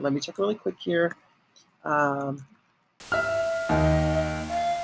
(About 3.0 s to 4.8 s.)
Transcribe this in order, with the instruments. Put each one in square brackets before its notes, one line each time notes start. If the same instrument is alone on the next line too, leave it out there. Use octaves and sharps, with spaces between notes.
[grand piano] E5 F6
[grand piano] D#2 [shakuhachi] D#5
[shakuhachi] F5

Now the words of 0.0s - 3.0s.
Let me check really quick here. Um,